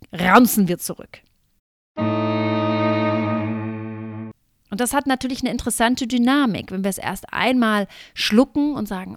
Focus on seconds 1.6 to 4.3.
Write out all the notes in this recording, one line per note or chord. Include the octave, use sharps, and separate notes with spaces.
A2 D#4